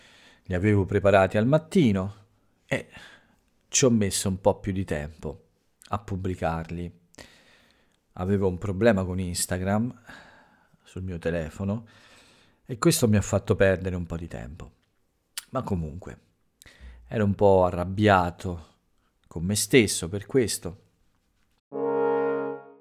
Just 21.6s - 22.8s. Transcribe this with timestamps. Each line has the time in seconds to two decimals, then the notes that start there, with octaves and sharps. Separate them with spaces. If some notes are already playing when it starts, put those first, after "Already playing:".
21.73 C#3 G#3 G#4 A#4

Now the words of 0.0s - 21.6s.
Li avevo preparati al mattino e ci ho messo un po' più di tempo a pubblicarli. Avevo un problema con Instagram sul mio telefono e questo mi ha fatto perdere un po' di tempo. Ma comunque, ero un po' arrabbiato con me stesso per questo,